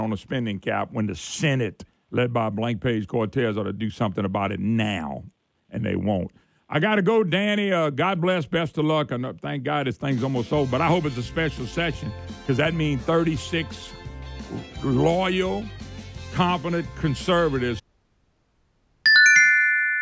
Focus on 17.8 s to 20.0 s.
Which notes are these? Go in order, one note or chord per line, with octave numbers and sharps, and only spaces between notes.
A6
F#6
D7
C7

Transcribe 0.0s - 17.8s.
on a spending cap when the Senate, led by Blank Page Cortez, ought to do something about it now, and they won't. I got to go, Danny. Uh, God bless. Best of luck. Know, thank God this thing's almost over, but I hope it's a special session because that means 36 loyal, confident conservatives